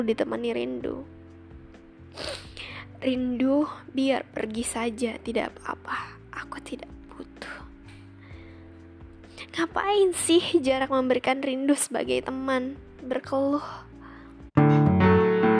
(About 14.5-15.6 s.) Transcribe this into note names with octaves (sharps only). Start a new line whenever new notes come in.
A2 D3
F#2
F#3 A3
A2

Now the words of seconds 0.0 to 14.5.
ditemani rindu. Rindu biar pergi saja, tidak apa-apa. Aku tidak butuh. Ngapain sih jarak memberikan rindu sebagai teman? berkeluh.